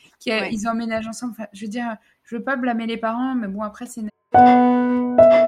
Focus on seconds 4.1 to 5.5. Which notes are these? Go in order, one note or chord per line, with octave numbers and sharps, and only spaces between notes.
B3 F#5
E5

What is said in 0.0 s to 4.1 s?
qui a- Ouais. ils emménagent ensemble. Enfin, je veux dire, je veux pas blâmer les parents, mais bon, après, c'est une